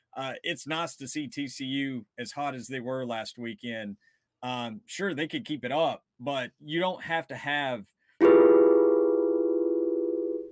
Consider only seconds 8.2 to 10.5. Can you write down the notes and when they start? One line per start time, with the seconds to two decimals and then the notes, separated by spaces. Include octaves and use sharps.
8.21 E4 F4 G4 G#4 B4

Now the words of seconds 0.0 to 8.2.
uh, it's nice to see tcu as hot as they were last weekend um, sure they could keep it up but you don't have to have